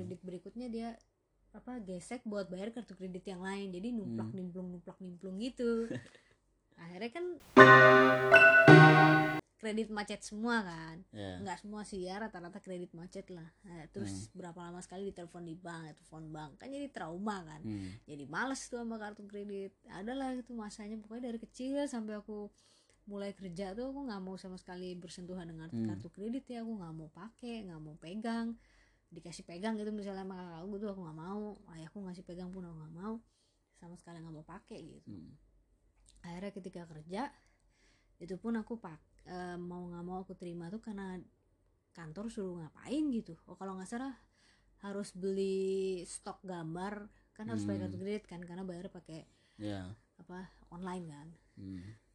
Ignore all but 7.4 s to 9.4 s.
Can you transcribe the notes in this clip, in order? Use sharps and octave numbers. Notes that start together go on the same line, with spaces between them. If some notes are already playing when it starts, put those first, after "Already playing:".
C3 D#5 C6 F#6 A6 A#6
E5 F#6 E7
D#3 F#4